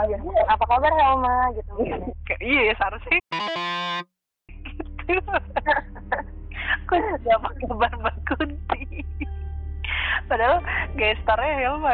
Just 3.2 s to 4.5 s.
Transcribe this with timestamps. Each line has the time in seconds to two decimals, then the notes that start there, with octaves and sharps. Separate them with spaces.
3.32 E3
3.40 G#3
3.48 E4
3.56 F3